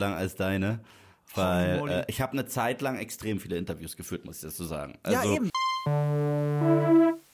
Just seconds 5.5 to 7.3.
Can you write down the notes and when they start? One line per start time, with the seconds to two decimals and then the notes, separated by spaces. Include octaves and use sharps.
5.55 C6
5.86 D3
6.61 E4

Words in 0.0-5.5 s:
lang als deine. Weil äh, ich habe eine Zeit lang extrem viele Interviews geführt, muss ich dazu sagen. ja, eben,